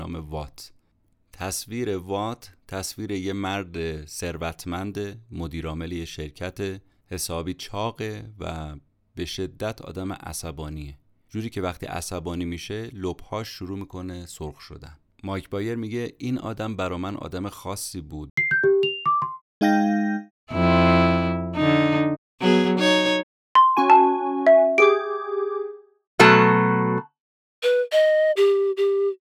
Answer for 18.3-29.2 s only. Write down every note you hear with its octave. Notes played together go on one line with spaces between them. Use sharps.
C7
G6
G4
F7
D6
C6
G#3 D#4 F5 G5 G6 A#6
F2 E4
D3 D#4
F#3 B3 G#4
D#4 C#5
C6
C#4 F#4 G#5
A5
E5
G4 G#4 D6 D7
B2 F#3 A3 A5
B4
D#5
G4
G4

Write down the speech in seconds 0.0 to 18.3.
نام وات. تصویر وات تصویر یه مرد ثروتمند مدیرعامل یه شرکت حسابی چاقه و به شدت آدم عصبانیه. جوری که وقتی عصبانی میشه لبهاش شروع می‌کنه سرخ شدن. مایک بایر میگه این آدم برا من آدم خاصی بود.